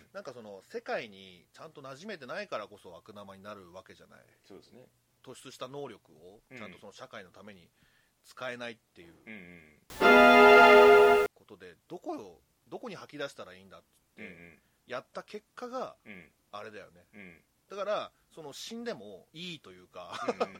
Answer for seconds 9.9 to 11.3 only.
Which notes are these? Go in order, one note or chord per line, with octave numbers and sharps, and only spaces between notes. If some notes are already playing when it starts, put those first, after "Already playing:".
B3 G#4 B4 D#5 F5 A5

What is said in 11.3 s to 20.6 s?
ことで、どこをどこに吐き出したらいいんだっつって、うん。やった結果がうん。あれだよね。うんうんだからその死んでもいいというか、